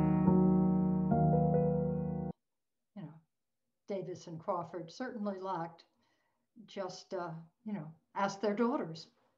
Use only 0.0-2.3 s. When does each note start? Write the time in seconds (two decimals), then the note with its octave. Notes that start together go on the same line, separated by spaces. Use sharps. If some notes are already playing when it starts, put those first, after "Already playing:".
Already playing: D#2 D#3 F#3
0.25 D#2 D#3 F#3
1.11 D#2 D#3 F#3 F5
1.33 B4
1.54 B4